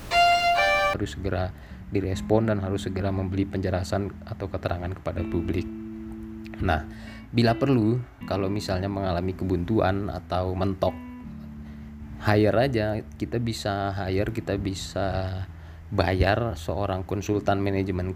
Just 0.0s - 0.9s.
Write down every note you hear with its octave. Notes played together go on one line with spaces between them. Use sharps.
F5
D5 G5